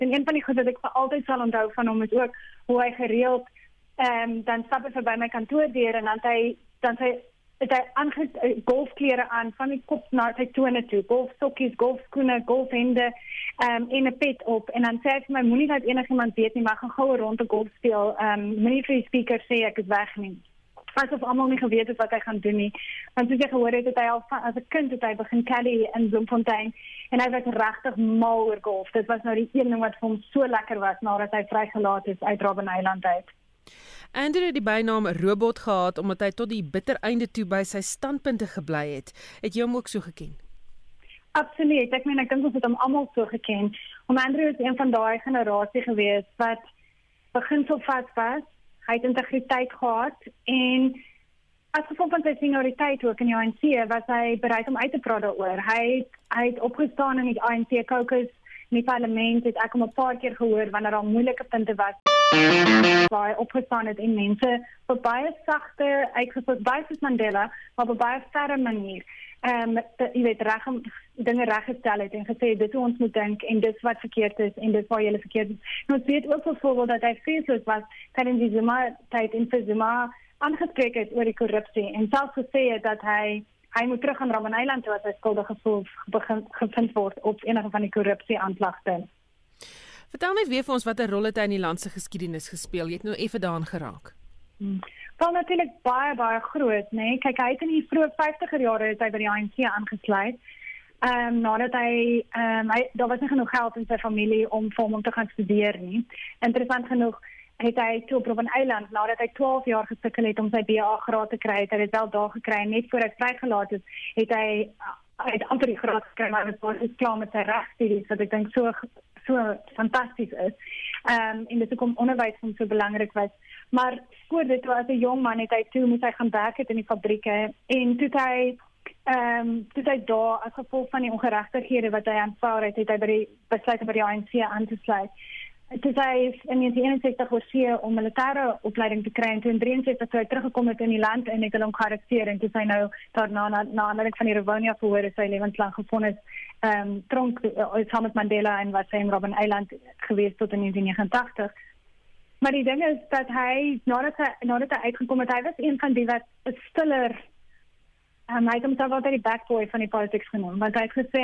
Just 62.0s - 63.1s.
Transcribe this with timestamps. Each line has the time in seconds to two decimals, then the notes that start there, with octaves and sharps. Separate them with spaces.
62.07 D5
62.33 D#3
62.50 F3
62.66 A2
62.83 F3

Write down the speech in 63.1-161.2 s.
waar hy opgestaan het en mense op baie sagte uitgesit baie soos Mandela maar op baie ferme manier ehm um, jy weet reg dinge reggestel het en gesê dit hoe ons moet dink en dis wat verkeerd is en dis waar jy verkeerd is. Nou weet ook byvoorbeeld dat hy vreesloos was tydens die Zuma tyd in Zuma aangespreek het oor die korrupsie en selfs gesê het dat hy hy moet terug aan Robben Island toe as hy skuldig gevoel begin gevind word op enige van die korrupsie aanklagte. Vertel net weer vir ons watter rol het hy in die land se geskiedenis gespeel? Jy het nou effe daaraan geraak. Hmm. Wel natuurlik baie baie groot, né? Nee? Kyk, hy het in die vroeë 50er jare het hy by die ANC aangesluit. Ehm um, nadat hy ehm um, hy daar was nie genoeg geld in sy familie om vir hom om te gaan studeer nie. Interessant genoeg het hy toe op 'n eiland nadat hy 12 jaar gesukkel het om sy BA graad te kry, het hy dit wel daar gekry net voor hy vrygelaat is, het hy uit amper die graad gekry maar dit was klaar met sy regstudies wat ek dink so so fantasties is. Ehm um, en dit kom onderwys van so belangrik was. Maar voor dit was 'n jong man het hy toe moet hy gaan werk het in die fabrieke en toe hy ehm um, toe hy daar as gevolg van die ongeregtighede wat hy aanvaar het, het hy by die besluit by die ANC aan te sluit. Dit is hy in 1961 oorsee om militêre opleiding te kry en toe in 63 toe hy teruggekom het in die land en het hulle hom gearresteer en toe hy nou daarna na na aanleiding van die Rivonia verhoor sy lewenslang gefonnis ehm um, tronk uh, saam met Mandela en wat sy in Robben Island gewees tot in 1989. Maar die ding is dat hy nadat hy nadat hy uitgekom het, hy was een van die wat stiller en hy het homself altyd die backboy van die politics genoem, want hy het gesê